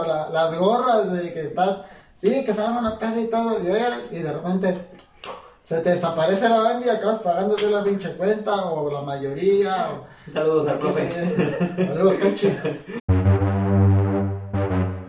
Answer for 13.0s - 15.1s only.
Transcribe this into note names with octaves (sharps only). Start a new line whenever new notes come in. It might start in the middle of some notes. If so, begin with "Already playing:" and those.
F#2
G2
G2
G2
F#2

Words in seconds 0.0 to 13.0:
La- las gorras de que estás, sí, que se arman acá y todo, y, y de repente se te desaparece la banda y acabas pagándote la pinche cuenta, o la mayoría, o. Saludos al profe. Saludos, Cachi.